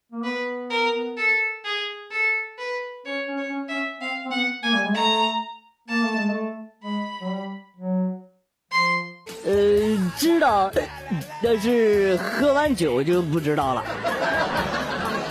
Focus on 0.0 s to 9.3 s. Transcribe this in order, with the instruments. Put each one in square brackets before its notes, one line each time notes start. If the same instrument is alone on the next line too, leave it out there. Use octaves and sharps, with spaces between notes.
[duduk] A#3
[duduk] B3 [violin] B4
[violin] A#4
A4
G#4
A4
B4
[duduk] C#4 [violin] C#5
[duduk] C#4
[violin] C#5
[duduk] C#4
[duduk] C#4 [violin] E5
[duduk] C4 [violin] F5
[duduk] C4
[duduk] B3 [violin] F#5
[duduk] A#3 [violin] G#5
[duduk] G3
G#3
[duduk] A3 [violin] A#5
[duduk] A#3 [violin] A5
[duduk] A3
G#3
A3
[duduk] G#3 [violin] B5
[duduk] F#3
G3
F#3
[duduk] F3 [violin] C6